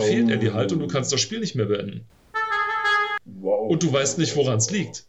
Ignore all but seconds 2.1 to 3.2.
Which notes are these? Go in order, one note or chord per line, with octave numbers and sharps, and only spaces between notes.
A4
G#4
A4
G#4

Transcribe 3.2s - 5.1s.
Wow. Und du weißt nicht, woran es liegt.